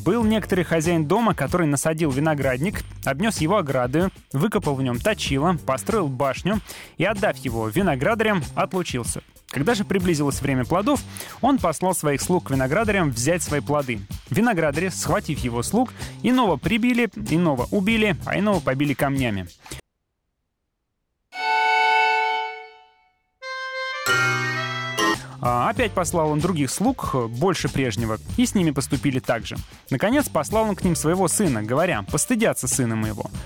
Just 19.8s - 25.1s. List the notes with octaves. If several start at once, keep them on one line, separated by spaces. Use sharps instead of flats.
A4 F#5
C5
C5
D5
B2 D#4 G4 F6 A#6 F#7
E5
E3 G#3 D4 G#4 C6 A#6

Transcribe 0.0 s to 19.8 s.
Был некоторый хозяин дома, который насадил виноградник, обнес его оградою, выкопал в нем точило, построил башню и, отдав его виноградарям, отлучился. Когда же приблизилось время плодов, он послал своих слуг к виноградарям взять свои плоды. Виноградари, схватив его слуг, иного прибили, иного убили, а иного побили камнями.